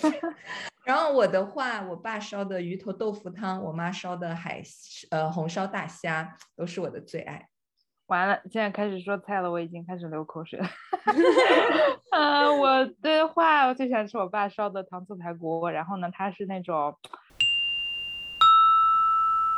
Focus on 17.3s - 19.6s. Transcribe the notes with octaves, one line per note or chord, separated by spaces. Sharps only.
F7
E6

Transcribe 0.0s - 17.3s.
然后我的话，我爸烧的鱼头豆腐汤，我妈烧的海呃红烧大虾，都是我的最爱。完了，现在开始说菜了，我已经开始流口水了。嗯，我的话，我最喜欢吃我爸烧的糖醋排骨。然后呢，他是那种，